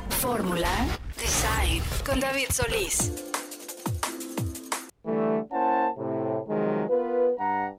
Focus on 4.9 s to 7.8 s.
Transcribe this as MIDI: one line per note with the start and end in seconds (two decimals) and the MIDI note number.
5.06 5.39 50
5.06 5.39 52
5.06 5.39 55
5.06 5.39 57
5.52 5.90 58
5.52 5.90 61
5.52 5.90 64
5.52 5.90 72
5.52 5.90 78
5.52 5.90 81
5.97 6.40 45
5.97 6.40 48
6.48 6.85 48
6.48 6.85 51
6.48 6.85 53
6.48 6.85 54
6.48 6.85 56
6.90 7.31 59
6.90 7.31 65
6.90 7.31 70
6.90 7.31 71
7.39 7.68 43
7.39 7.68 78
7.39 7.68 82